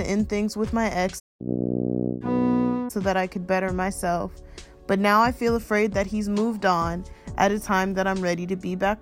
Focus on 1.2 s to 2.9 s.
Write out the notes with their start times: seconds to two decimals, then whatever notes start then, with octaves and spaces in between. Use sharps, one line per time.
1.41 B1
2.23 B1 B3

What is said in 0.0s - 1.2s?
end things with my ex